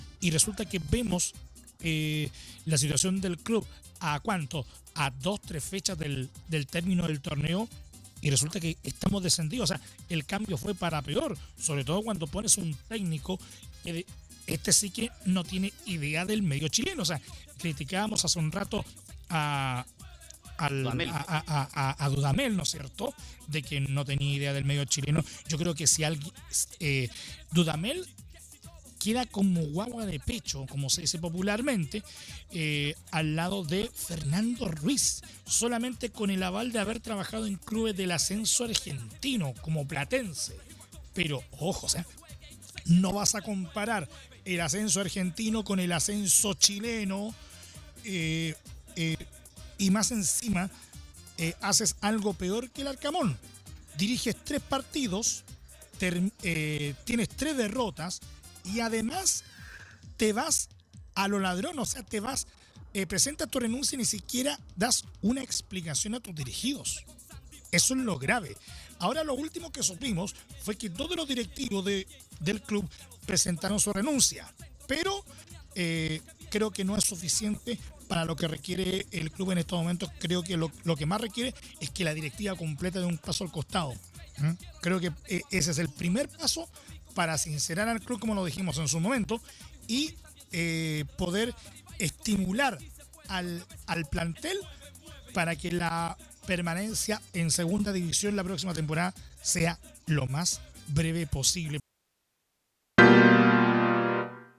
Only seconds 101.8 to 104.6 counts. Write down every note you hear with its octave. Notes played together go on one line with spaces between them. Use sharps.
B2 G3 A#3 F4 G6 B6